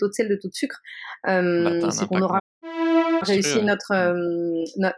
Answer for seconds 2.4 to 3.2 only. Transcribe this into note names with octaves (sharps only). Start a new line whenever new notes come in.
E4